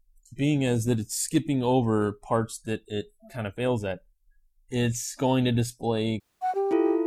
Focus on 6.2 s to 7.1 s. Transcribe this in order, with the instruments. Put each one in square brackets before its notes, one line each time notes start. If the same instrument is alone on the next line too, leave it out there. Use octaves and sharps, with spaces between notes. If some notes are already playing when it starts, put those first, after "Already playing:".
[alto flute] F#5
G4
[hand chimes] E4 F4 A4